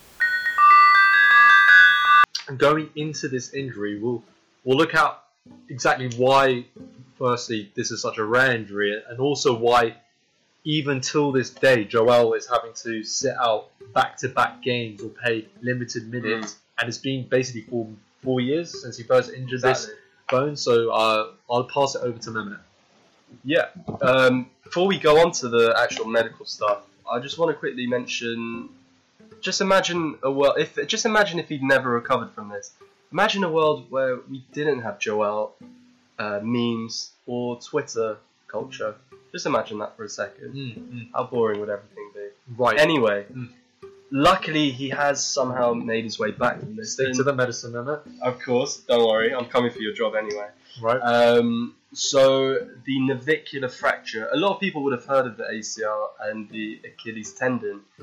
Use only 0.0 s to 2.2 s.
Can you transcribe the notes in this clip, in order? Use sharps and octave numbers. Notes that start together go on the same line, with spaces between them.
F#6 A#6
A#6
D6
B6
G6
G#6
D6 G#6
G6
F#6 G#6
D6